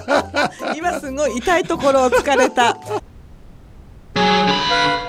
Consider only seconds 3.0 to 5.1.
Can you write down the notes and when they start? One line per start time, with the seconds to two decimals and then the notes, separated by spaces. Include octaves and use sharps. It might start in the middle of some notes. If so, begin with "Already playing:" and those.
4.16 F#3 G#4
4.48 D3 B5
4.70 B4 F5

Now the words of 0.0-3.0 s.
今すごい痛いところを疲れた。